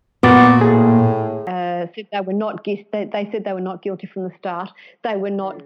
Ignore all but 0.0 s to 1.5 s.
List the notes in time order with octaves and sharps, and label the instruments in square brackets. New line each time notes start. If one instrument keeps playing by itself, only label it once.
[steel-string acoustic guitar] A#2 [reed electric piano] B3 D6 A6 [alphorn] F#4
[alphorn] A2 [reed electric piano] G#4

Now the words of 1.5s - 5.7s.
uh, said they were not they, they said they were not guilty from the start. They were not Mm.